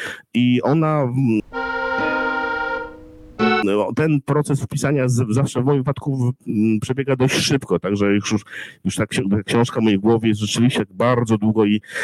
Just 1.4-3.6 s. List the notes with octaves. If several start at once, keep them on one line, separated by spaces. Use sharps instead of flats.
C4 A#4
B3 D#4
A3 F#4 A#4 F#5 E6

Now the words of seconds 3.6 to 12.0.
ten proces pisania zawsze w moim wypadku przebiega dość szybko, także już, już ta książka w mojej głowie jest rzeczywiście bardzo długo i